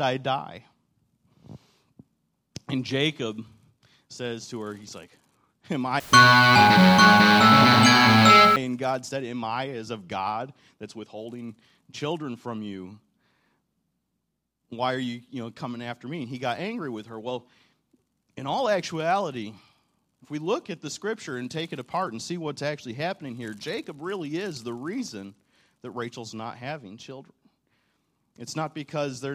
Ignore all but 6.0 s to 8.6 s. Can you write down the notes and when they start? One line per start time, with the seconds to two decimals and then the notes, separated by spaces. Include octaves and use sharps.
6.13 B2 C#6 F#6
6.55 G#2 G#5
6.70 G#2
6.77 F#2
6.98 G#2 C#6 F#6
7.20 G#2
7.41 A2 E6
7.52 C#3
7.63 B2
7.73 A2
7.83 B2 G#6 D7 F#7
8.05 A2
8.25 G#3 E6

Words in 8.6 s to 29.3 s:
in God's stead? Am I as of God that's withholding children from you? Why are you, you know, coming after me? And he got angry with her. Well, in all actuality, if we look at the scripture and take it apart and see what's actually happening here, Jacob really is the reason that Rachel's not having children. It's not because they're